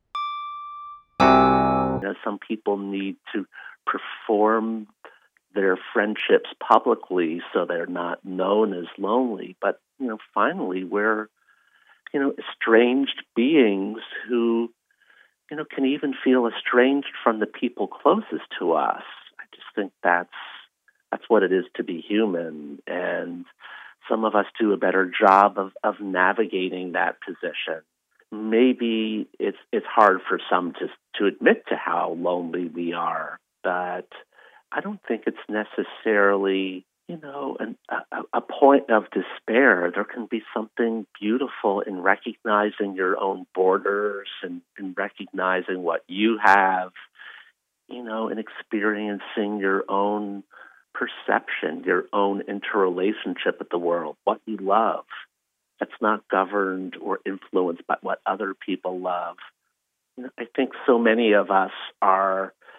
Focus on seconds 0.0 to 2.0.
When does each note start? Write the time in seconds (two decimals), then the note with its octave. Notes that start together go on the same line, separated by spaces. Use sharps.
0.15 D6
1.20 C2 C3 F#4 G#5 D6 E6